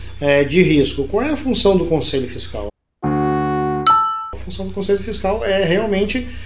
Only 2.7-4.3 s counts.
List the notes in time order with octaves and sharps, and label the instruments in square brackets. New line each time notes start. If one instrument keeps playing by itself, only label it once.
[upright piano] D2 [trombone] F#4
[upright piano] A5 F#7 [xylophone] E6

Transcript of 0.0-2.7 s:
é, de risco. Qual é a função do conselho fiscal?